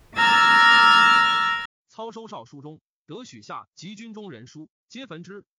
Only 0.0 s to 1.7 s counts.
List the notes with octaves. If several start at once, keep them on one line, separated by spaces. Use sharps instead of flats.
A#5 D6 E6 F6 G#6 A6